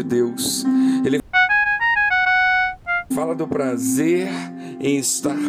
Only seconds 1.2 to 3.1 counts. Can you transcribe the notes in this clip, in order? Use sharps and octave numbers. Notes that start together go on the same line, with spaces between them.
F#5
G#5
G#5
A#5
G#5
F#5
F#5
F5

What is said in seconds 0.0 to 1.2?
Deus, ele